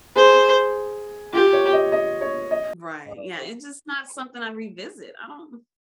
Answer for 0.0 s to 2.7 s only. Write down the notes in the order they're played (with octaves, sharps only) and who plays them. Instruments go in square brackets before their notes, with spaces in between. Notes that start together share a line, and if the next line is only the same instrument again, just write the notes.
[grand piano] G#4 [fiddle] C5
[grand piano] F4 [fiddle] G4
[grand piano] C#5
D#5
D#5
C#5
D#5